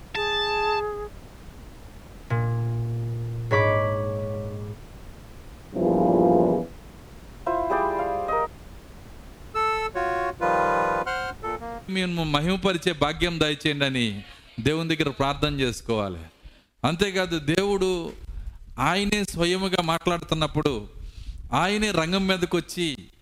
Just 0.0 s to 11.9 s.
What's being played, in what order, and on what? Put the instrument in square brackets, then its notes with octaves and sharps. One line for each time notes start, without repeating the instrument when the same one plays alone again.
[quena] G#4 [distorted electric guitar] A5
[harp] A#2
G#2 C#5 B5 D6
[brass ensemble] E2 G2 A#2 C#3 E3 F3
[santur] E4 F4 C5
G3 G#4 D5 G5
F5
A#4 D#5
[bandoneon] A4 E6
F4 F#4 C#5
D#3 F3 G3 F4 B4
C5 F#5 C6 F6 F#6
A#2 A4
A#3